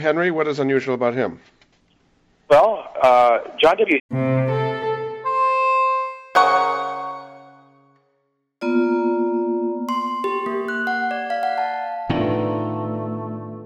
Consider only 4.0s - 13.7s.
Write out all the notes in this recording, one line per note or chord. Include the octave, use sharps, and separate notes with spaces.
C3
A4
C5
C#3 A#4 F#5 C#6
A#3 B3 F4 D5
C6
G4
A#3
F#6
F#5
D5
F5
F#5
A5
A2 D#3 A3 B3 D4 F4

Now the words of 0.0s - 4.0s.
Henry. What is unusual about him? Well, uh, John W.